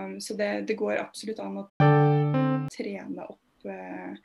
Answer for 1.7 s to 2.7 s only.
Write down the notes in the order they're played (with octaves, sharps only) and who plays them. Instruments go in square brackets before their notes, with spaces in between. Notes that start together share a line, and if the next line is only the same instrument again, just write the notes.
[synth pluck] D3 [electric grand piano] A4 D5 G5
[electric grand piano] C4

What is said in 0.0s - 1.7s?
så det, det, går absolutt an å